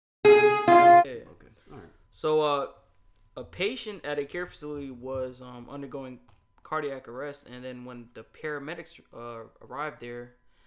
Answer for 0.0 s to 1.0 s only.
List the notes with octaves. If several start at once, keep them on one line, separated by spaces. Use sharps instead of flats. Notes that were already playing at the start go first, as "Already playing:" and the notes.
G#4
F4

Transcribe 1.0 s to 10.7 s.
Okay. All right. So, uh, a patient at a care facility was um, undergoing cardiac arrest, and then when the paramedics uh, arrived there,